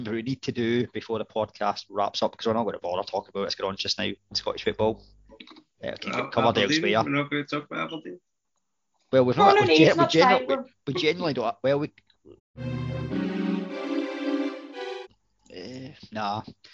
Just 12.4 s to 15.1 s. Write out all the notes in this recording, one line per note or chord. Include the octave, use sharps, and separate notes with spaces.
D#2 B2 C5
F#3 G#3 C#4 D#4 F#4 G4
C#4 D4 E4 G4 C5 D5
F#4 G4 B4 G5 G#5